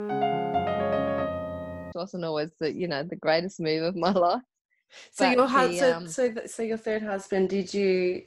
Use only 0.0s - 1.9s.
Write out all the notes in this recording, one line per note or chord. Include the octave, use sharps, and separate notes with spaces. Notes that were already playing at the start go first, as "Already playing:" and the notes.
Already playing: G#3
C#3 F#5
F5
F3
F#2 F5
D#5
G#3 C#5
D#5
C#3
C#5
F2 D#5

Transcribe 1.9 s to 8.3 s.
wasn't always the you know the greatest move of my life. So But your hus- the, so, um, so so your third husband. Did you?